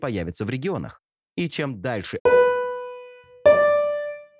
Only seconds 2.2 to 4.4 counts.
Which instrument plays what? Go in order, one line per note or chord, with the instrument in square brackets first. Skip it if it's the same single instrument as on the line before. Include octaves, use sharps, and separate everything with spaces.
[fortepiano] B4
D5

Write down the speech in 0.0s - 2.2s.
появится в регионах. И чем дальше